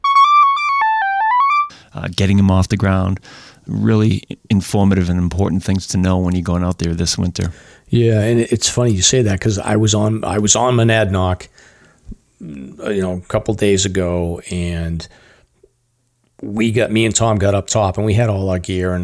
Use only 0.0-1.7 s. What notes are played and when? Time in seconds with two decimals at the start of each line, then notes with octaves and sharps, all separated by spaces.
0.04 C#6
0.15 C#6
0.24 D6
0.43 C#6
0.56 D6
0.69 C#6
0.81 A5
1.02 G5
1.20 A5
1.31 B5
1.40 C#6
1.50 D6